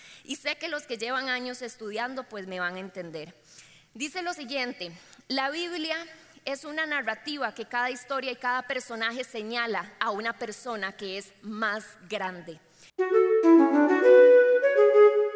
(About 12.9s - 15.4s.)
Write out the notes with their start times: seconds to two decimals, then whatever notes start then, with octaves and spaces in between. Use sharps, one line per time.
12.99 F#4
13.13 A4
13.43 E4
13.58 C#4
13.72 D4
13.89 F#4
14.03 B4
14.62 C#5
14.77 G#4
14.93 G#4